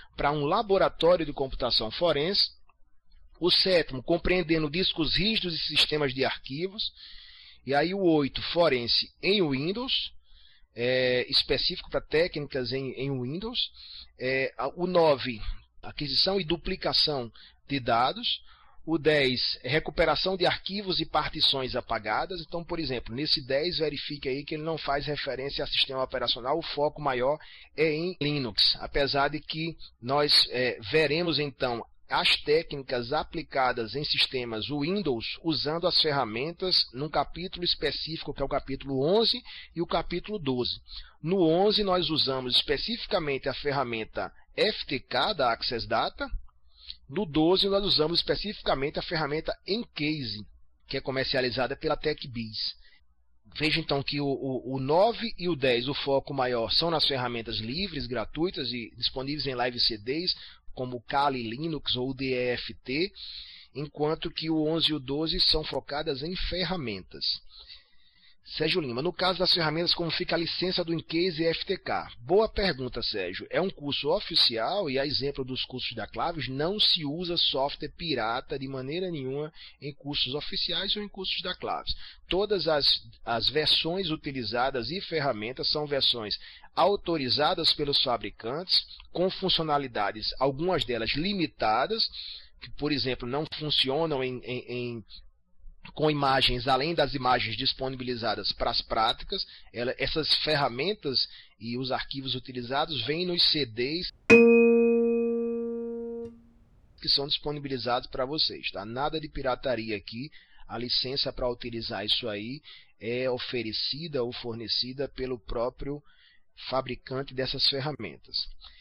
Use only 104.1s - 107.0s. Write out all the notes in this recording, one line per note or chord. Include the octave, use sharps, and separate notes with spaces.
A#3 D#7